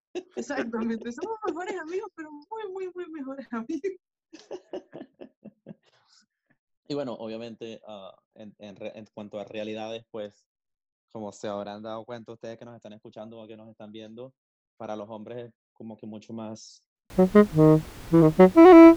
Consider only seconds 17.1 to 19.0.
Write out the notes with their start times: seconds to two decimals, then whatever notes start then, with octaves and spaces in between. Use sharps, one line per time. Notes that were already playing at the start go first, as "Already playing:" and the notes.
17.18 F#3
17.35 G#3
17.54 D#3
18.13 E3
18.22 D#3
18.39 F#3
18.57 E4
18.65 F#4
18.73 E4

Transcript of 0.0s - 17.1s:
Exactamente, somos mejores amigos, pero muy, muy, muy mejores amigos. Y bueno, obviamente, ah, en, en cuanto a realidades, pues, como se habrán dado cuenta ustedes que nos están escuchando o que nos están viendo, para los hombres es como que mucho más